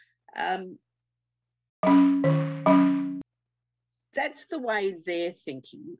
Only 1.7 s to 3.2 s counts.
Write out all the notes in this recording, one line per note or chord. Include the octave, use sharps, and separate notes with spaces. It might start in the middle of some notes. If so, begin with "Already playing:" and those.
F#3 C#4
D#3
F#3 C#4